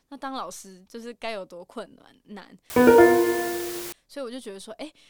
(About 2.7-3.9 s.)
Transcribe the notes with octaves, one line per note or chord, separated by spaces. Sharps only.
B3
A#4
F4